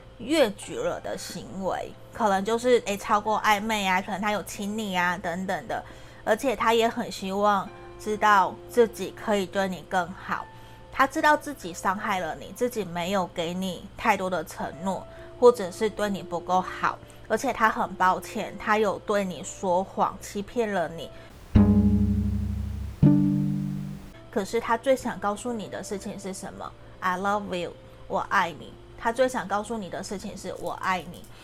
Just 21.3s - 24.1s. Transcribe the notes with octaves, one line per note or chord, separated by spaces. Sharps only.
C#2 G2 G3 G#3
D3 G3 C4 D4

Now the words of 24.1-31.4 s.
可是他最想告诉你的事情是什么？I love you，我爱你。他最想告诉你的事情是我爱你，